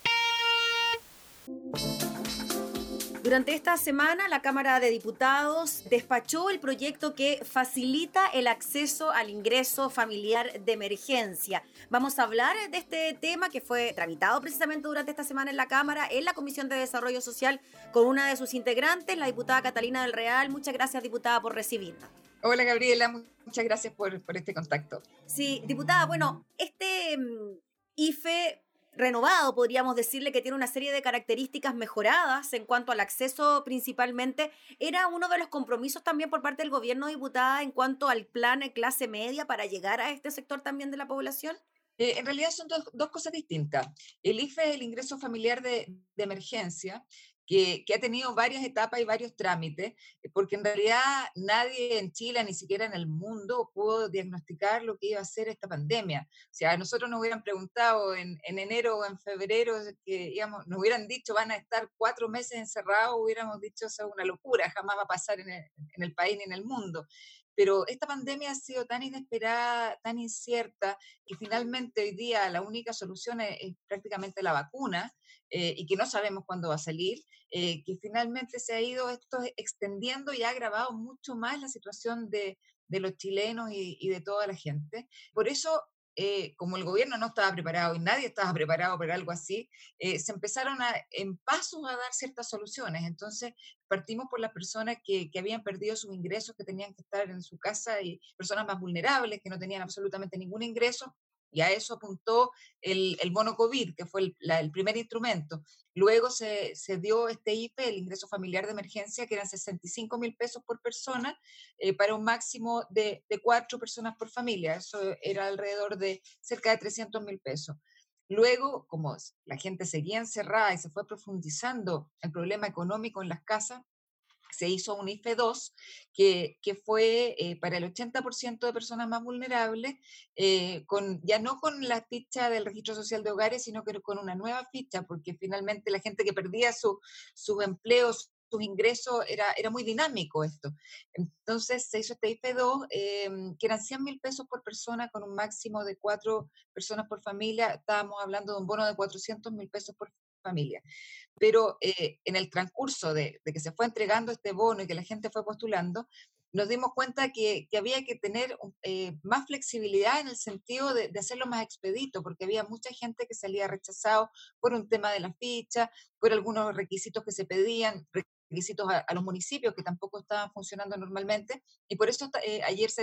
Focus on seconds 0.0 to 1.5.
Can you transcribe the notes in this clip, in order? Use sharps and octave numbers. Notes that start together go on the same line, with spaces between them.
A#4